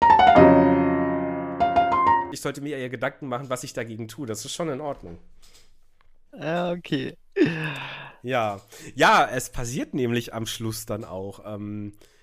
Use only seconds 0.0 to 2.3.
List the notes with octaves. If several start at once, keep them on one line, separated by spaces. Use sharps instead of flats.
A#5
A5
F#5
F5
F2 C#3 F#3 D#5
F5
F5
C6
A#5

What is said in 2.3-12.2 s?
Ich sollte mir eher Gedanken machen, was ich dagegen tue. Das ist schon in Ordnung. Ja, okay. Ja, ja, es passiert nämlich am Schluss dann auch. Ähm,